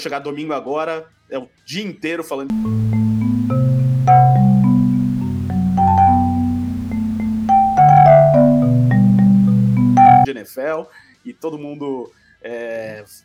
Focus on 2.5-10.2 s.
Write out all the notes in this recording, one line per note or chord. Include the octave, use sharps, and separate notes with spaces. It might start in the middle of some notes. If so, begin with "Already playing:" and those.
Already playing: A3
A2
A3
B3
C3
C3
C3 F#5
G3
B3
B3
F#2
F#3
F#2 G5
A5
G5
B3
B3
A3
A3
A3
A3 G5
D3 F#5
G5
F#5
D3 E5
B3 D5
B2
G3
G3
B2
B3
G5
C3 F#5